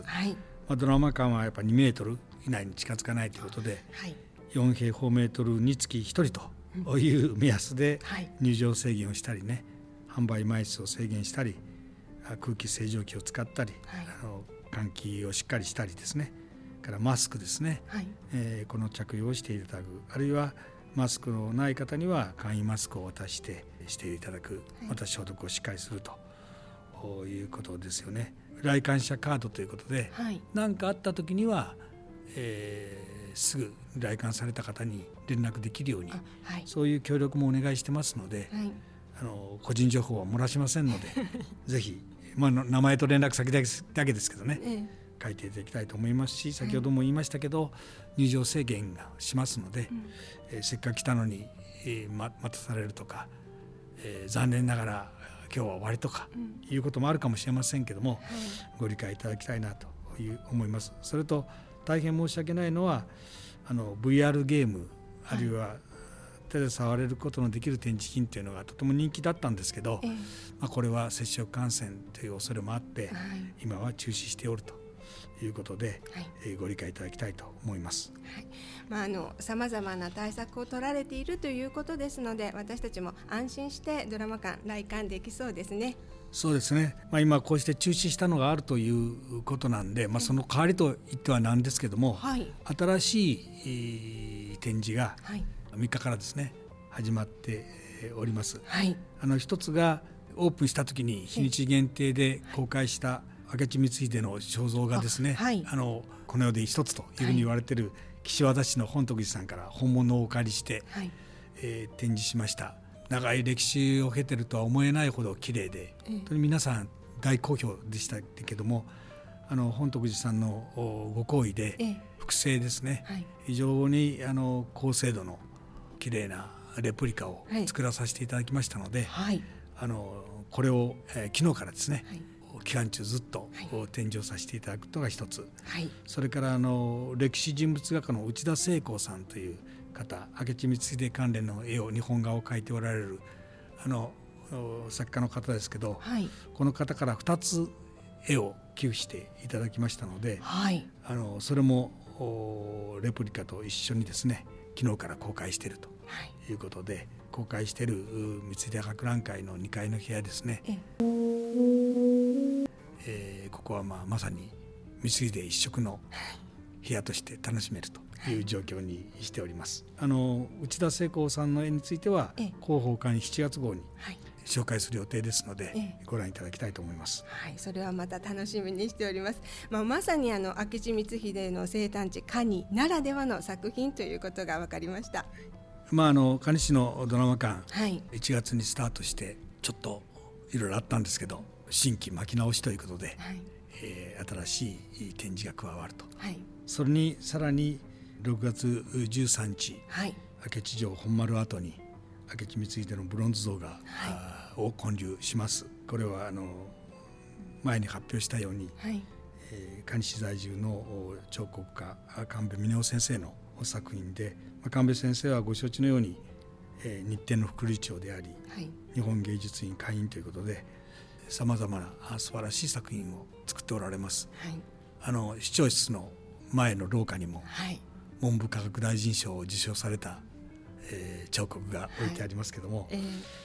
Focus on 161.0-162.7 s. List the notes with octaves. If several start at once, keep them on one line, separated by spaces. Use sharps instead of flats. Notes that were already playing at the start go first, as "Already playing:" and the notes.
Already playing: A#3
B3
B3
C#4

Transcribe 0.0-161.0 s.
はい、ま あ、ドラマ館はやっぱ2メートル以内に近づかないということで、はい、4平方メートルにつき1人 という目安で入場制限をしたりね、販売枚数を制限したり空気清浄機を使ったり、はい、あの換気をしっかりしたりですね。からマスクですね、はい、えー、この着用をしていただく。あるいはマスクのない方には簡易マスクを渡してしていただく。また消毒をしっかりするということですよね。来館者カードということで何、はい、かあった時には、えー、すぐ来館された方に連絡できるように、はい、そういう協力もお願いしてますので、はい、あの個人情報は漏らしませんのでぜひ、まあ、名前と連絡先だけですけどね、ええ、書いていただきたいと思いますし先ほども言いましたけど、入場制限がしますので、うん、えー、せっかく来たのに、えー、待たされるとか、えー、残念ながら今日は終わりとかいうこともあるかもしれませんけども、ご理解いただきたいなという思います。それと大変申し訳ないのは あの VR ゲーム あるいは手で触れることのできる展示品というのがとても人気だったんですけど、まあ、これは接触感染という恐れもあって、今は中止しておるということで、はい、えご理解いただきたいと思います。はい。まあ、あのさまざまな対策を取られているということですので私たちも安心してドラマ館来館できそうですね。そうですね、まあ、今こうして中止したのがあるということなんで、まあ、その代わりと言ってはなんですけども、はい、新しい展示が 3日からですね 始まっております。はい、あの一つがオープンした時に日にち限定で公開した明智光秀の肖像がですね。あ、はい、あのこの世で一つというふうに言われてい。る岸和田市の本徳寺さんから本物をお借りして、はい、えー、展示しました。長い歴史を経てるとは思えないほど綺麗で、本当に皆さん大好評でしたけどもあの本徳寺さんのご好意で、複製ですね、はい、非常にあの高精度の綺麗なレプリカを作らさせていただきましたので、はい、あのこれを、えー、昨日からですね、はい期間中ずっと展示をさせていただくことが一つ、はい、それからあの歴史人物画家の内田聖光さんという方明智光秀関連の絵を日本画を描いておられるあの 作家の方ですけど、はい、この方から2つ 絵を寄付していただきましたので、はい、あのそれもレプリカと一緒にですね昨日から公開しているとい。うことで、公開している 三秀博覧会の2階の部屋ですね、